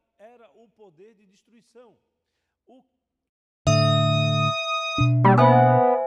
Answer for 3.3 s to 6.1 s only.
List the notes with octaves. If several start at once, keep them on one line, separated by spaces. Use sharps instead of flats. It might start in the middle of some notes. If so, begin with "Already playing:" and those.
A2 D3 E5 D#6
B2 D4
G3 A#3
B3 C5 E5 G#5